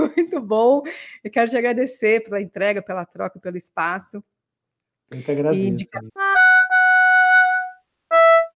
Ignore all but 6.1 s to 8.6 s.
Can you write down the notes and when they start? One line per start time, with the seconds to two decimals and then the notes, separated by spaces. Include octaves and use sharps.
6.18 G4
6.35 F#5
6.72 F#5
8.12 E5